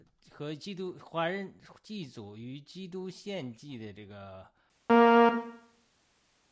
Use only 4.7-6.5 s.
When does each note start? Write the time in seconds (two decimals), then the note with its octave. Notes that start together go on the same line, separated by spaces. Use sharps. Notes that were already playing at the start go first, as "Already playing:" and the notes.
4.90 A#3